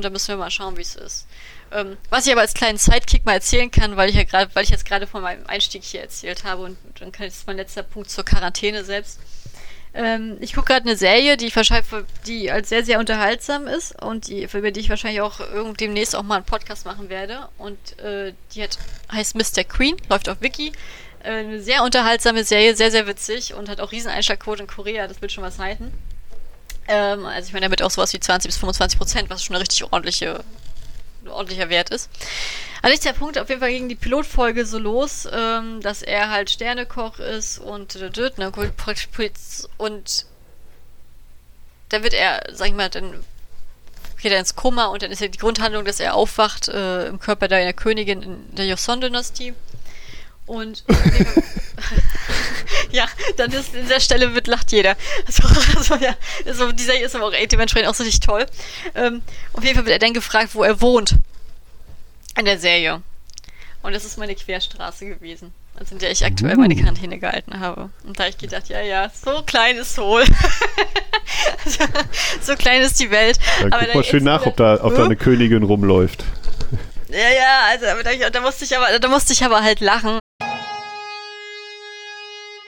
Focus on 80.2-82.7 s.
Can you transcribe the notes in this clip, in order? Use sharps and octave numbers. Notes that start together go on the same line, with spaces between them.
G#4 G#5